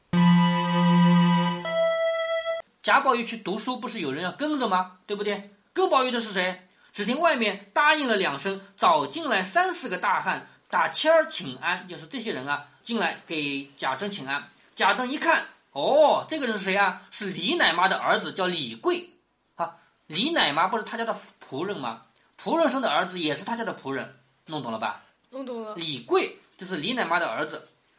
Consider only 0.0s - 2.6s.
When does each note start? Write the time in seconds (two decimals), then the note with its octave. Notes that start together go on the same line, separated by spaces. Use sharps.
0.13 F3 B5
1.65 E5